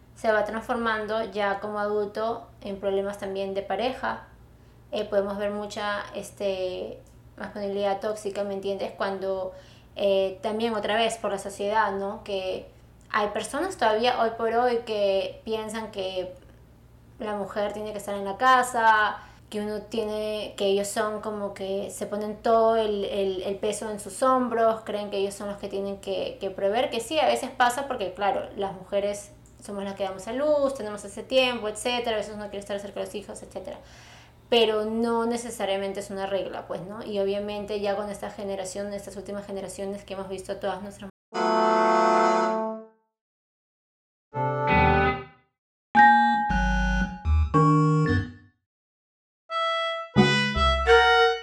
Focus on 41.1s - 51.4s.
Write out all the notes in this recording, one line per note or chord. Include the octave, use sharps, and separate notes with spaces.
F#3 A3 B3 F4
C3 D4 A4
D#2 B2 G3 B3
A#3 G#5 G6 A#6
G#1 F#3 F#6
D#2
D#3 D4 A#4 C#6
G2 B3 A6
E5
C#3 G#3 F#4 B4
C2 E5
A#4 F#5 G6 A6